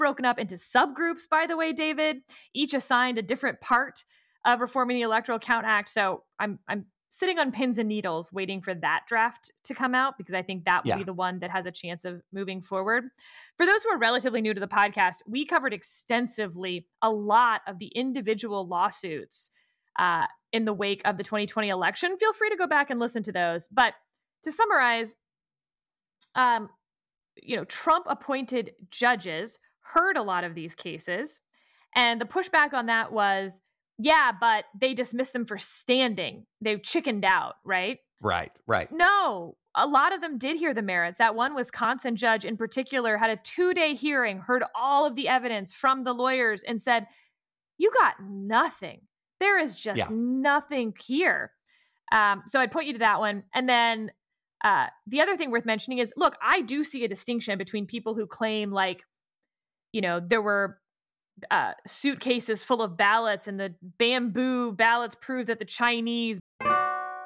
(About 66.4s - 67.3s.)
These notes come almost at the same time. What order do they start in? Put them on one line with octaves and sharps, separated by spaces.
C5 D5 F#4